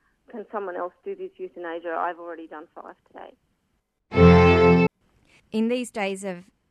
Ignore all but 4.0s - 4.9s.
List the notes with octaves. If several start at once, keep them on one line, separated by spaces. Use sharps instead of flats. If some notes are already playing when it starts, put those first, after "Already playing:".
F2 C3 F3 A4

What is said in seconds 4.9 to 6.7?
In these days of